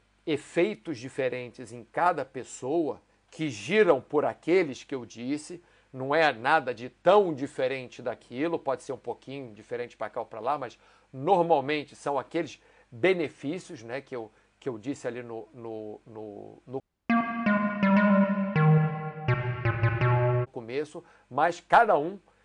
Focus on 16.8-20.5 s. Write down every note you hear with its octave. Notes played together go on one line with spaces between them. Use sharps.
A#3
G#3
G3
G#3
G3
D#3
B2
A#2
A#2
B2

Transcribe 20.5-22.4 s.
começo, mas cada um